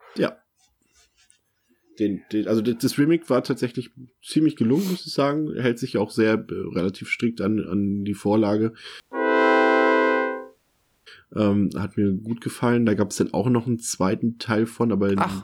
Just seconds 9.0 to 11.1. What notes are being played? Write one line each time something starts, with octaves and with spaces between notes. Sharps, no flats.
C4 E4 G4 A4 B4 C5